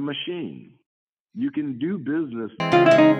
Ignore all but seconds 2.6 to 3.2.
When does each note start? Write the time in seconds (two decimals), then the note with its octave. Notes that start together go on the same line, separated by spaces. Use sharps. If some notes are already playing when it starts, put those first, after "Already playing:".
Already playing: E3 G#3 C4
2.72 C#3 F4
2.86 E4
2.91 G#3
2.98 D#4